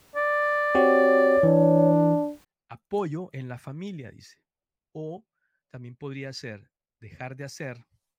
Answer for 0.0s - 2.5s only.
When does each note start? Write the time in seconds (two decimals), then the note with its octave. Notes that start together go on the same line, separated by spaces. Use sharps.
0.16 D5
0.75 C4 F#4 G4 C#5
1.43 E3 D4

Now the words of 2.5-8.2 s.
apoyo en la familia, dice. O también podría ser dejar de hacer